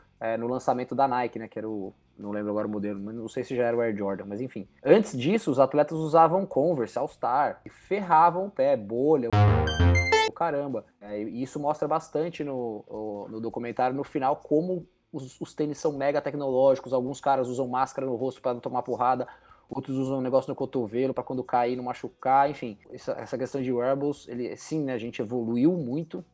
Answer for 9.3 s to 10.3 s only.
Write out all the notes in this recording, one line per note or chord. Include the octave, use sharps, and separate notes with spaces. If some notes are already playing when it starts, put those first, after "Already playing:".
G#2
D#2
G6
F2
C7
A4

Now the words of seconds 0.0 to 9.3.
é, no lançamento da Nike, né? Que era o. Não lembro agora o modelo, mas não sei se já era o Air Jordan, mas enfim. Antes disso, os atletas usavam Converse, All-Star, e ferravam o pé, bolha,